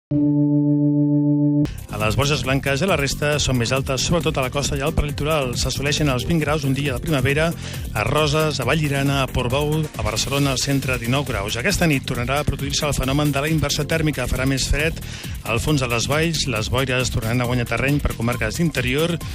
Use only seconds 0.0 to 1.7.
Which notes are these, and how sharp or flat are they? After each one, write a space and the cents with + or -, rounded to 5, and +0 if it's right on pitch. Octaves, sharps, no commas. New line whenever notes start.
D3 -10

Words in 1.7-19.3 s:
a les Borges Blanques i la resta són més altes, sobretot a la costa i al prelitoral. S'assoleixen els 20 graus un dia de primavera a Roses, a Vallirana, a Portbou, a Barcelona, al centre 19 graus. Aquesta nit tornarà a produir-se el fenomen de la inversió tèrmica, farà més fred al fons de les valls, les boires tornaran a guanyar terreny per comarques d'interior